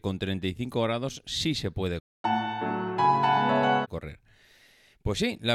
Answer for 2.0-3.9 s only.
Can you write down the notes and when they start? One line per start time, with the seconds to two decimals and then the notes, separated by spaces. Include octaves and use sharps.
2.24 A2 F#5 A5
2.61 F#3 A3 D4
2.98 C#3 G#5 B5
3.23 F#5 A5
3.37 G#3 B3
3.49 C#5 E5
3.63 F#5